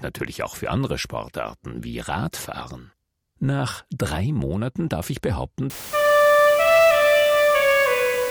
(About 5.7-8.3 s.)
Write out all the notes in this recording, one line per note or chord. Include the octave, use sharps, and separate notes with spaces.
D5
E5
D5
C#5
B4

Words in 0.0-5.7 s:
natürlich auch für andere Sportarten wie Radfahren. Nach drei Monaten darf ich behaupten,